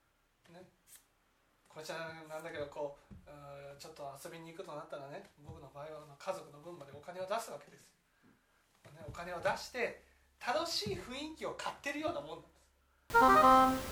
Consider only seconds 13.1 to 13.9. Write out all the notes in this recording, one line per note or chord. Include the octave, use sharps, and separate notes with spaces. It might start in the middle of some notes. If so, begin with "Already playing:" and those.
A#4
C4
G4
D#5
C4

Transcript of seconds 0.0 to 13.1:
ね。こいつはなんだけどこううちょっと遊びに行くとなったらね僕の場合は家族の分までお金を出すわけです、お金を出して楽しい雰囲気を買ってるようなもんなんです